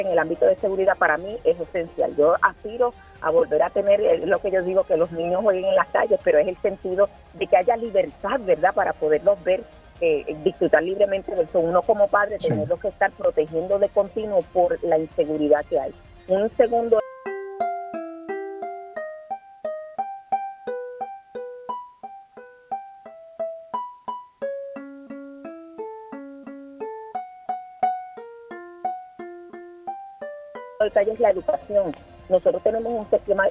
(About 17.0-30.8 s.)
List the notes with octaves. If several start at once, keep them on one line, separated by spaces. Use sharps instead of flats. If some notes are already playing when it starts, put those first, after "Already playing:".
Already playing: C5
G4
F5
E4
G4
F5
D#5
G5
D#5
G5
G5
B4
G5
B4
B5
G5
B4
G5
E5
E5
B5
B5
C#5
C#4
C#4
E4
A4
C#4
C#4
A4
F#5
F#5
F#5
A#4
F4
F#5
F4
F4
G5
D5
B4